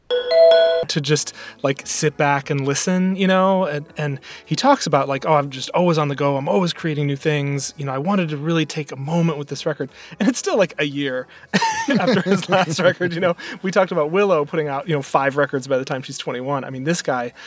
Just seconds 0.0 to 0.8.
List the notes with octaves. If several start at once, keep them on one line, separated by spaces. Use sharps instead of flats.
B4
E5
B4